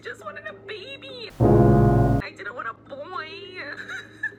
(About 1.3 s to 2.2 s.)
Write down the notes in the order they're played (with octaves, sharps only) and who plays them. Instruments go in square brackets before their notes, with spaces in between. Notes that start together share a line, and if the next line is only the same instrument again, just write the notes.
[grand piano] A1 A#2 C#3 G#3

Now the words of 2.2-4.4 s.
I didn't want a boy.